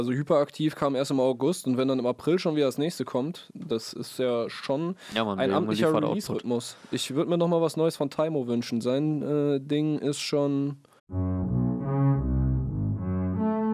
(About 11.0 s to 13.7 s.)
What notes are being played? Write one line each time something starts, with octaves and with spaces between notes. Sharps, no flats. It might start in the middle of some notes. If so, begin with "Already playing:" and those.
F#2
B1
C#3
C2
G#1
F#2
A3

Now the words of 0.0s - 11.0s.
Also hyperaktiv kam erst im August und wenn dann im April schon wieder das nächste kommt, das ist ja schon Ja, Mann, ein amtlicher. Release-Rhythmus. Ich würde mir nochmal was Neues von Taimo wünschen. Sein äh, Ding ist schon,